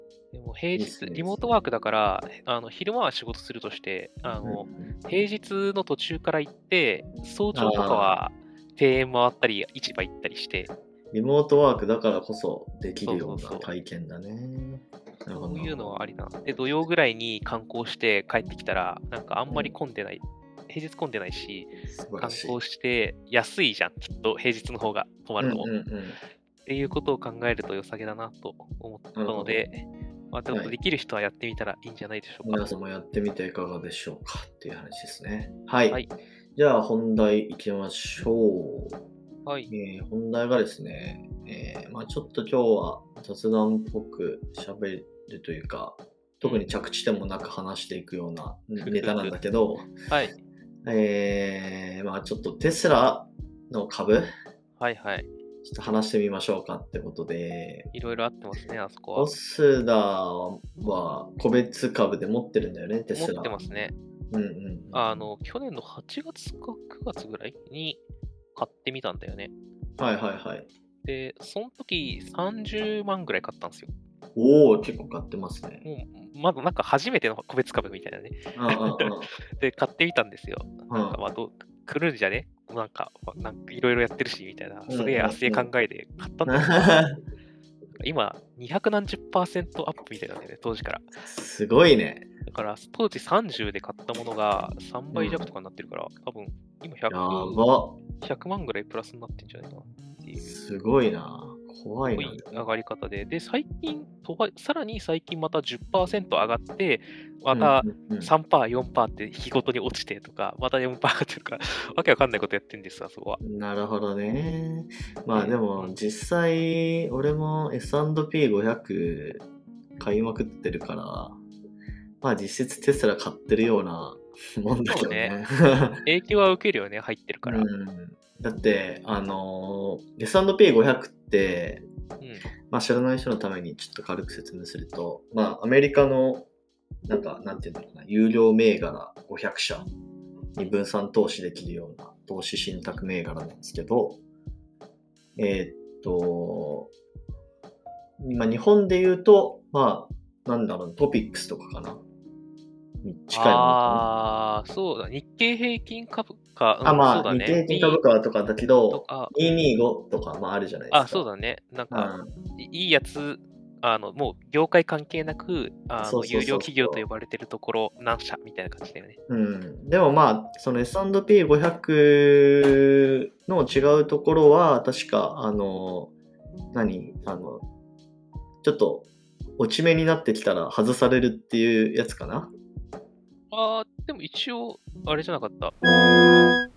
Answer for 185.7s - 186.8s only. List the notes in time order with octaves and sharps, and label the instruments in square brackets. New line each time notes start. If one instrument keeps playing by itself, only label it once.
[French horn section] F2 F4 [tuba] F3 [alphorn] B3 [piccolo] G#6